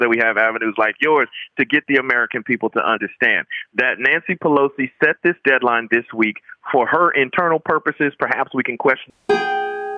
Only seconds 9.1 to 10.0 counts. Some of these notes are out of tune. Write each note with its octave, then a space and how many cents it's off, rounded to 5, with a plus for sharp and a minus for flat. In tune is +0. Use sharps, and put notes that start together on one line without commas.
G#4 -10 G5 +0